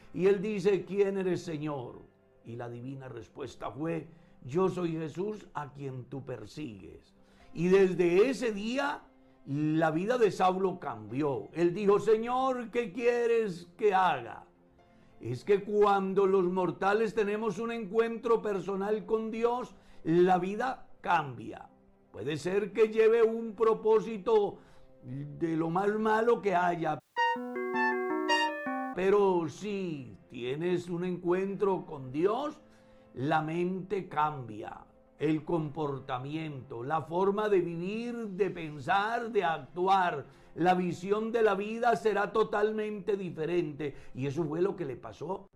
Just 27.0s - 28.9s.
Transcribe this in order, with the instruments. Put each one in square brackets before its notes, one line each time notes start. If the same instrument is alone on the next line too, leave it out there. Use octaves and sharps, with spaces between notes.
[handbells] B4 [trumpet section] A#5
[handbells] B3
F#4
[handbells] B3 [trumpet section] A5
[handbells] F#4
D#4
[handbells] D5 [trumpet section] A#5
[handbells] D5
C4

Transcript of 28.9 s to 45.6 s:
pero si tienes un encuentro con Dios, la mente cambia el comportamiento, la forma de vivir, de pensar, de actuar, la visión de la vida será totalmente diferente. Y eso fue lo que le pasó